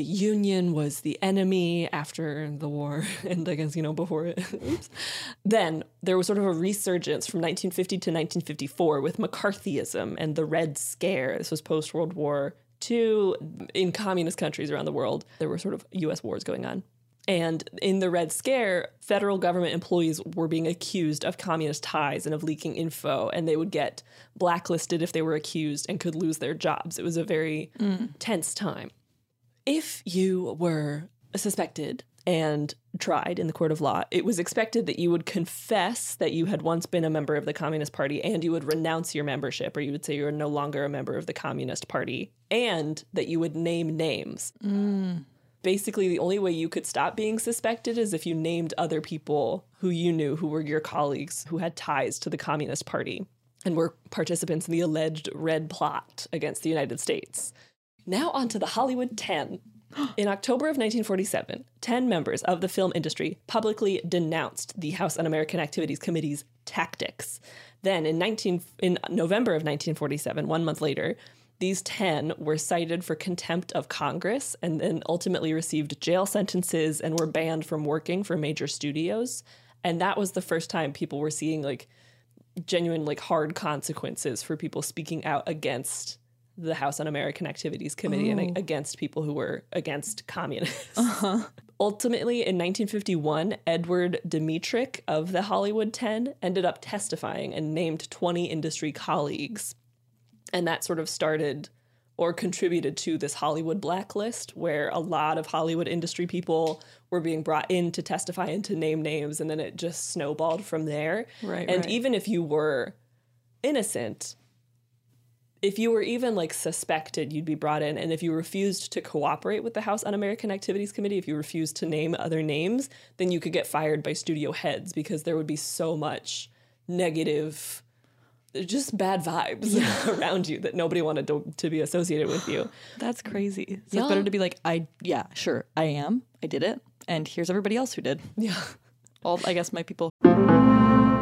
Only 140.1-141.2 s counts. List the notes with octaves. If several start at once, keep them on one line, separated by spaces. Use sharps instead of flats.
C2 A#2 F3 A3 C4
G3
E3